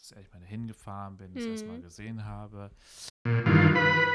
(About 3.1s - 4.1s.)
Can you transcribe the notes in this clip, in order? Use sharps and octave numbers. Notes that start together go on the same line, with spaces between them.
A#2
G2 D#3 E3 F4
B4 B5